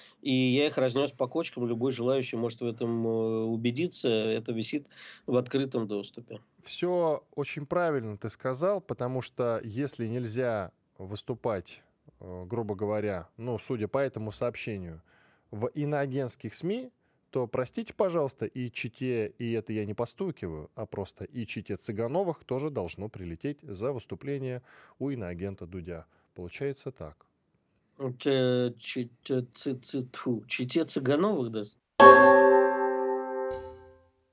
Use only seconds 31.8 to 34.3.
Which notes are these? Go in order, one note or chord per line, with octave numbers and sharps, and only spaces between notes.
C4 G4 C#5 A5